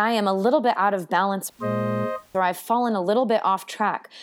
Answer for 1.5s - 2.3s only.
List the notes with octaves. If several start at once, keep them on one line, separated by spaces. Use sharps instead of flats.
A#2 G#3 C5 D#5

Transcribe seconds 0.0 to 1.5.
I am a little bit out of balance